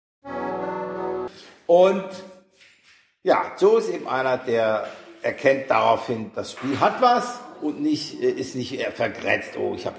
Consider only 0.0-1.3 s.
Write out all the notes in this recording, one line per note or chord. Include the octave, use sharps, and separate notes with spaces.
E2 B2 F#3 C#4
D4
B3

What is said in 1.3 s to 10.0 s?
Und ja, Joe ist eben einer, der erkennt daraufhin, das Spiel hat was und nicht, äh, ist nicht vergrätzt, oh, ich habe